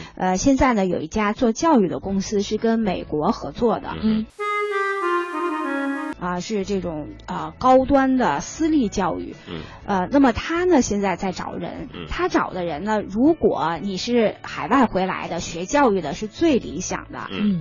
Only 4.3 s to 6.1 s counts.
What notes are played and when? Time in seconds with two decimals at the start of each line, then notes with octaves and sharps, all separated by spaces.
4.39 G#4
4.70 G4
5.01 F4
5.32 D#4
5.41 F4
5.51 D#4
5.63 C#4
5.94 D#4